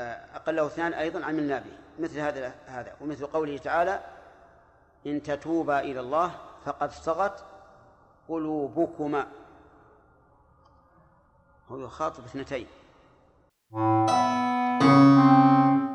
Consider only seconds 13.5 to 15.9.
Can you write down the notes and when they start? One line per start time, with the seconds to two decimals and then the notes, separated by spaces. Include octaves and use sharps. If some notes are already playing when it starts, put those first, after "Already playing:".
13.73 A2
14.08 B3 E5
14.81 C#3
15.16 C4